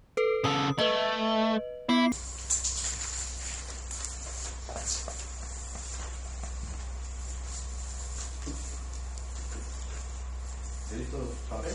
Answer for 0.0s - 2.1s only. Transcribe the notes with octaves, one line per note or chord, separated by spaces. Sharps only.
A4 B4
C#3 A4 D#6
A3 B4 D#5
B3 E4 C7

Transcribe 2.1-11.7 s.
¿Tenéis todos papel?